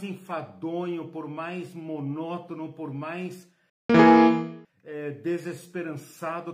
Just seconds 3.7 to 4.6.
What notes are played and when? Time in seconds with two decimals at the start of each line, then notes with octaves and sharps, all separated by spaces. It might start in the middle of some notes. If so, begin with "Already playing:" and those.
3.89 A#3
3.94 E3
3.99 G#4